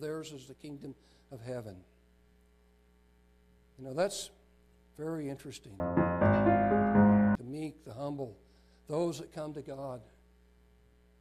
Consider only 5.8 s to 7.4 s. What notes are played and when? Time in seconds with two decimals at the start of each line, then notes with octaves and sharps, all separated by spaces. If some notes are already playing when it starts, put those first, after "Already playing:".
Already playing: F2 F3
5.97 F2
6.21 G#1
6.46 F4
6.71 G#3
6.95 G#2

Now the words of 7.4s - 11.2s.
The meek, the humble, those that come to God